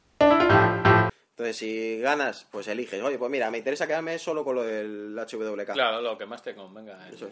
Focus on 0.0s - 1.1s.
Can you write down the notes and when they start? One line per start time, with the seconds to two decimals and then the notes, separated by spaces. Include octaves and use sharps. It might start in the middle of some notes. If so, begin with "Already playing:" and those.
0.21 D4
0.30 E4
0.40 F4
0.49 A2 F3 G4
0.85 A2 F3 G4